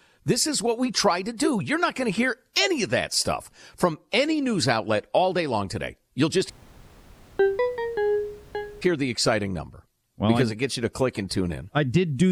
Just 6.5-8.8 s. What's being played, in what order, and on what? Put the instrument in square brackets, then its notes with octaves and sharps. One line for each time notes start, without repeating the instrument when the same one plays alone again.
[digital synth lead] G4
B4
A#4
G#4
G#4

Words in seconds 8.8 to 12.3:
hear the exciting number. Well, because I, it gets you to click and tune in. I did do